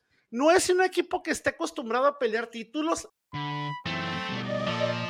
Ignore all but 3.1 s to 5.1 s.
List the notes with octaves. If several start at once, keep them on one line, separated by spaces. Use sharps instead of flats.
D3 B5
F#2 E3 A3 C4
B2 G3 D5 D#5
A#2 F3 A4